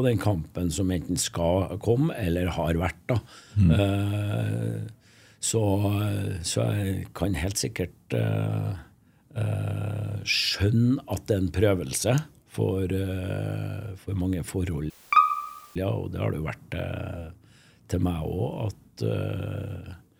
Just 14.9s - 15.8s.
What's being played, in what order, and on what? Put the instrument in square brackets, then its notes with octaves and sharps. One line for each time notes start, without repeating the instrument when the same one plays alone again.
[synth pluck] D6 D#6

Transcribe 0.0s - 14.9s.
den kampen som enten skal komme, eller har vært. da. Mm. Uh, så, så, jeg kan helt sikkert uh, skjønne at det er en prøvelse for, uh, for, mange forhold,